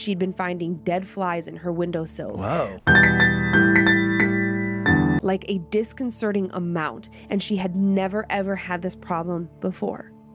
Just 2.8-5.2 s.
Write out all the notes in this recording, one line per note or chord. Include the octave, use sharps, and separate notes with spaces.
E2 B2 G3 G6
A6
B6
A6
A2 E3 G3 G6
B6
A6
A2 G3 B6
E2 D3 G3 A6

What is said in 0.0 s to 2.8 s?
she'd been finding dead flies in her windowsills, Whoa.